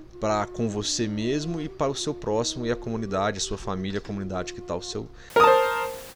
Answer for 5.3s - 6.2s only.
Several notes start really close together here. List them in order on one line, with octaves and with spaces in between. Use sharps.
A#4 D#6 A5 C5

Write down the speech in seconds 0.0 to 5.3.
para com você mesmo e para o seu próximo e a comunidade, a sua família, a comunidade que está ao seu,